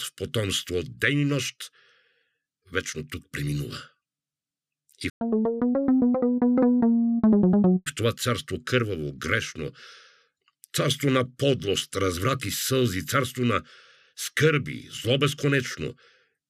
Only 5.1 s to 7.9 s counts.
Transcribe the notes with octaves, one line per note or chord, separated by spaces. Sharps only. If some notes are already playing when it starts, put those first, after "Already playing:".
A#3
A3
A#3
B3
C#4
C4
B3
C4
B3
B3
C4
B3
A#3
A3
G#3
F#3
G#3
F#3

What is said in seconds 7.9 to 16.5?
в това царство кърваво, грешно, царство на подлост, разврат и сълзи, царство на скърби, зло безконечно,